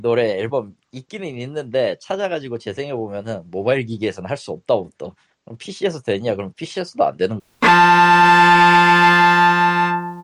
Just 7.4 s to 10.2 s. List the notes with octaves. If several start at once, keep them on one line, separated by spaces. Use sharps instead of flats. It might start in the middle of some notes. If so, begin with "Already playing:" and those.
F3 A5